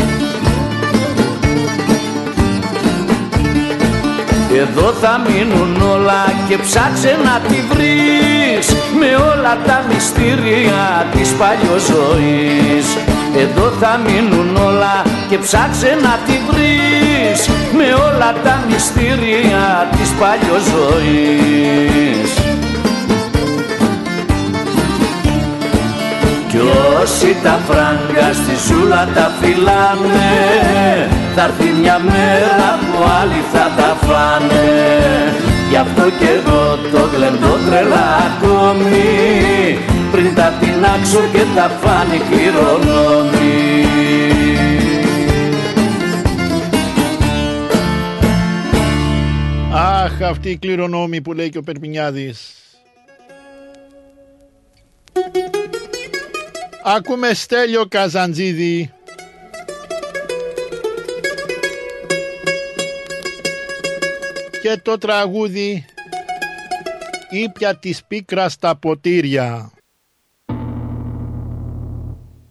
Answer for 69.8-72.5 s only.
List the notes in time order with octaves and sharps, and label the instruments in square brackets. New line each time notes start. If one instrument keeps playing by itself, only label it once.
[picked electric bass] E1 A#2 B3 D4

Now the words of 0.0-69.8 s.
Εδώ θα μείνουν όλα και ψάξε να τη βρεις Με όλα τα μυστήρια της παλιοζωής Εδώ θα μείνουν όλα και ψάξε να τη βρεις Με όλα τα μυστήρια της παλιοζωής Κι όσοι τα φράγκα στη ζούλα τα φυλάνε Θα έρθει μια μέρα που άλλοι θα τα φάνε Γι' αυτό κι εγώ το γλεντώ τρελά ακόμη Πριν τα τεινάξω και τα φάνει κληρονόμη Αχ, αυτή η κληρονόμη που λέει και ο Περπινιάδης. Άκουμε Στέλιο Καζαντζίδη. Και το τραγούδι «Ήπια της πίκρας τα ποτήρια».